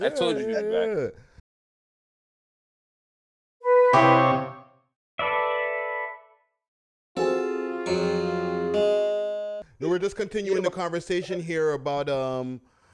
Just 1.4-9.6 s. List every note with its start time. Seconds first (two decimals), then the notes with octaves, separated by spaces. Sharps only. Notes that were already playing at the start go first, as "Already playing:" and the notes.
3.62 B4
3.93 C3 E4 G4 C#5 D#5 F5
5.19 A4 B4 D5 E5
7.17 C4 F4 F#4 G#4 A4
7.86 F2 F#3 C#6
8.74 G#3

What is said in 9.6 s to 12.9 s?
No, we're just continuing the conversation here about um,